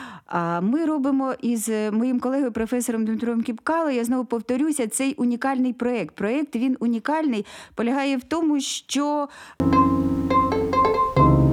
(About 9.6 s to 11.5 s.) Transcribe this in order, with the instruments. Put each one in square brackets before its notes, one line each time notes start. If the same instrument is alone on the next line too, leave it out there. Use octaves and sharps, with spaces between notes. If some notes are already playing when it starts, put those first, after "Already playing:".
Already playing: [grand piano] F#2 E3 C4
[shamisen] C5
C5
A4
C5
A4
C5
[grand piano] C#2 C3 E3 A3 D#4 [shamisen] C5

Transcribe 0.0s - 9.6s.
А, Ми робимо із е, моїм колегою професором Дмитром Кіпкало, я знову повторюся, цей унікальний проєкт. Проєкт він унікальний, полягає в тому, що